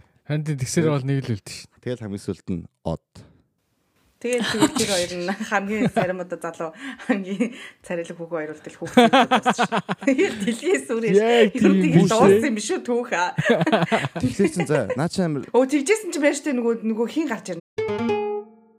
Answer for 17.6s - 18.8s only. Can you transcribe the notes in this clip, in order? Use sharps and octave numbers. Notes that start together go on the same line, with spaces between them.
A4
G#3
A#3
G#4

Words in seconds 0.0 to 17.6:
Ханд тэгсэр бол нэг л үлдэн штэ. Тэгэл хамгийн сүлд нь од. Тэгээд тэр хоёр нь хамгийн сарим одоо залуу хамгийн царилэг хүүхэн хоёр бол тэл хүүхдүүд дууссан. Дэлхийн сүрээс Яг тийм хэрүүдийг үү, дууссан юм шүү түүхэ. Тэглээсэн за наа чи амир Өө тэгжсэн чи байж тээ нөгөө нөгөө хин гарч ирнэ